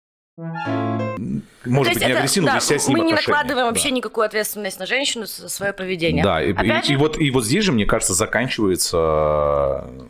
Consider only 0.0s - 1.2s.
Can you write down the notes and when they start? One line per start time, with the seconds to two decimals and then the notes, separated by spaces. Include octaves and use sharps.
0.37 E3
0.53 G#5 A5 F6
0.65 A2 C#4 E4 F4
0.99 C5